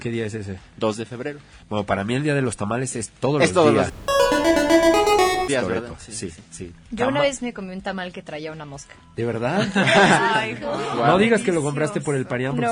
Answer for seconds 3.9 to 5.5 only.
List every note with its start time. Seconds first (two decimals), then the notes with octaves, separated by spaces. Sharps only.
4.08 C#5
4.20 B4
4.32 D4
4.45 E4
4.56 D4
4.70 E4
4.82 E4
4.94 G#4
5.07 G#4
5.19 F#4